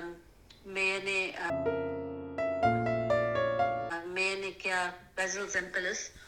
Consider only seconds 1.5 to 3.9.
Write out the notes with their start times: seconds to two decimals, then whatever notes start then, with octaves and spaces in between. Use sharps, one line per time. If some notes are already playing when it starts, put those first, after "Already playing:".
Already playing: F2 C#3 F3 E5
1.66 A#4
2.38 E5
2.62 A#1 A#2 A3 F5
2.86 E5
3.10 D5
3.35 C#5
3.59 F5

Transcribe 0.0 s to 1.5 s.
mayor ਨੇ